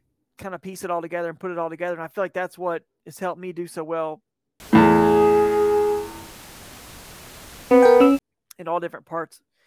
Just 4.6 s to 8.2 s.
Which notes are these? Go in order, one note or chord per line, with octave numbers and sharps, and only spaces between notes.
E2 A2 G#4
B3 C4
A#4 G5
C#4 E6